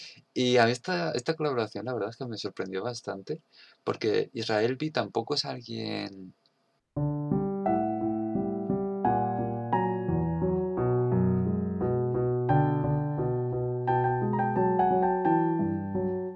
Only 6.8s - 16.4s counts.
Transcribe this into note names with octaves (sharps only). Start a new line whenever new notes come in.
D3
G3
A2 E5 F#5
A2
G3
G3
A#2 F#5 G#5
A#2
F#3 G#5 A#5
E2
F#3
B2
F#2
G#3
B2
B2
D3 G5 A5
D3
B2
B2
B2 G5 A5
G5 A5
G#3
A#5
G5 A5
F#3 G5 A5
F#5 G#5
F#3
G5 A5
E3 G5 A5
G2
F#3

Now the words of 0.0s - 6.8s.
Y a mí esta, esta colaboración la verdad es que me sorprendió bastante, porque Israel B tampoco es alguien